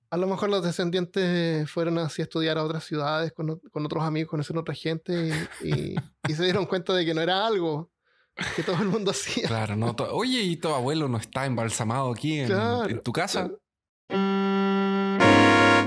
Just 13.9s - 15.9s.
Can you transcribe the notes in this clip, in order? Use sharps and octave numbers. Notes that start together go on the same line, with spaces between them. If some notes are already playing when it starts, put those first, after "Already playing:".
G3
G#2 B3 C#4 F4 A#4 C#5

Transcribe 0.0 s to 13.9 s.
A lo mejor los descendientes fueron así a estudiar a otras ciudades con, con otros amigos, conocieron otra gente y, y- y se dieron cuenta de que no era algo que todo el mundo hacía. Claro, no. Oye, ¿y tu abuelo no está embalsamado aquí en, Claro, en tu casa?